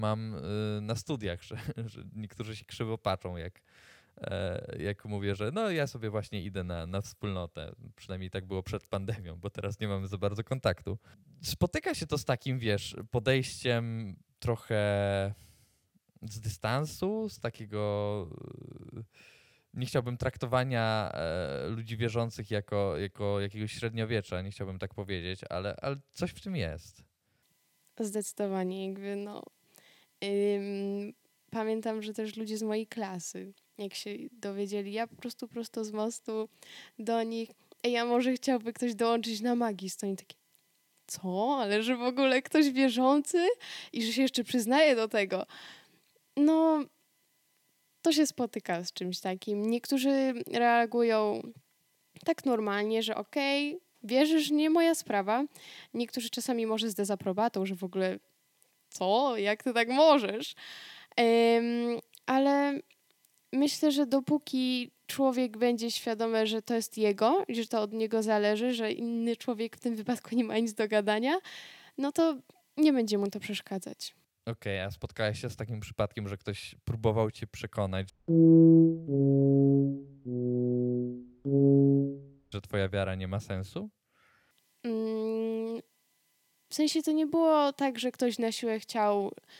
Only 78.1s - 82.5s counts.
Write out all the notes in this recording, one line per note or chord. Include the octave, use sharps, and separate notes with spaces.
E3
C#3
B2
C#3